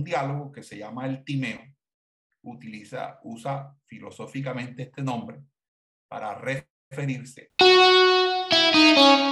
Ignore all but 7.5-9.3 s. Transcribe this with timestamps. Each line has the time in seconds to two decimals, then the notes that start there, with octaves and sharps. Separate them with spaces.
7.61 F#4
8.52 E4
8.74 D#4
8.97 C#4